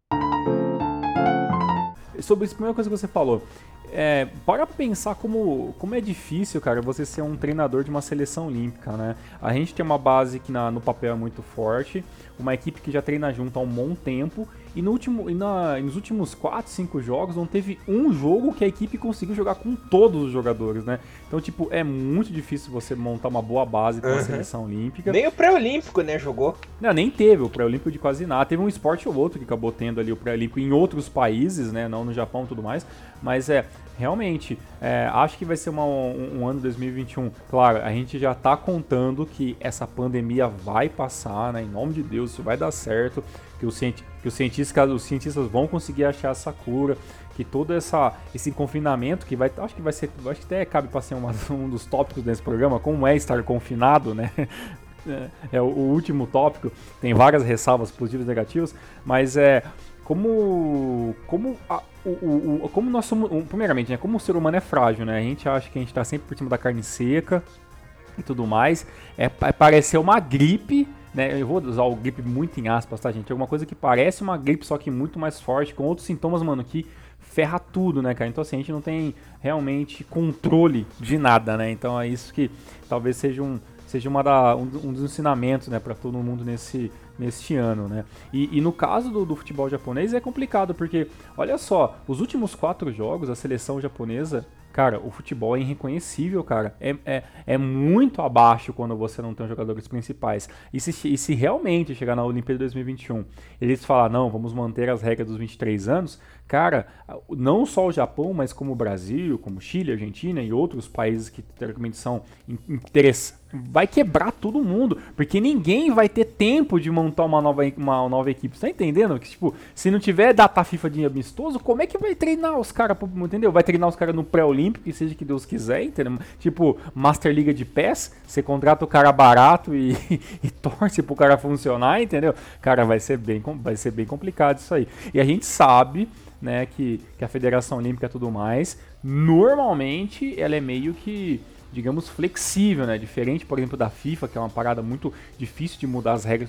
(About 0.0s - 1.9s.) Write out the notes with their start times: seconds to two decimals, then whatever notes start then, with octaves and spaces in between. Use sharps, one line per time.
0.11 D2 A#5
0.21 B5
0.32 A#5
0.45 C#3 F3 A3 C4
0.80 D2 A5
1.03 G#5
1.15 C#3 F3 A3 C4 F5
1.26 F#5
1.49 F2 C6
1.61 B5
1.69 A#5
1.76 A5